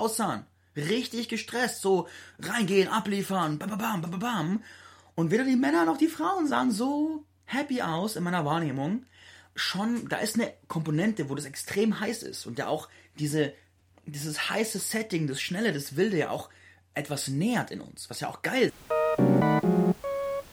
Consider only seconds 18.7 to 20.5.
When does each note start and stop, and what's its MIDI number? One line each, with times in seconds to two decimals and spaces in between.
18.90 19.14 70
18.90 19.14 75
19.18 19.40 48
19.18 19.40 54
19.18 19.40 55
19.18 19.40 58
19.18 19.40 61
19.18 19.40 62
19.42 19.59 51
19.42 19.59 57
19.42 19.59 74
19.42 19.59 78
19.42 19.59 83
19.63 19.91 53
19.63 19.91 54
19.63 19.91 56
20.04 20.40 73